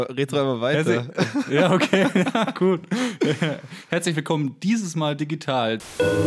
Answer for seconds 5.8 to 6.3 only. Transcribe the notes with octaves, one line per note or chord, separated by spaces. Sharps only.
G#2 E3 G#3 D4 B4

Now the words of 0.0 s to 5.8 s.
Red doch immer weiter. Herzlich, ja, okay, ja, gut. Herzlich willkommen dieses Mal digital